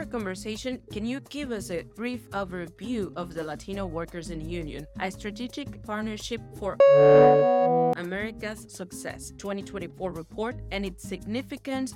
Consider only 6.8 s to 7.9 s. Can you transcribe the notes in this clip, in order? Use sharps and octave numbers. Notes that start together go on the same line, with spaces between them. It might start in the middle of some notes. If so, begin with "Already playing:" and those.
Already playing: C#5
D3
B3
B3
E3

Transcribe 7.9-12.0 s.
America's success 2024 report and its significance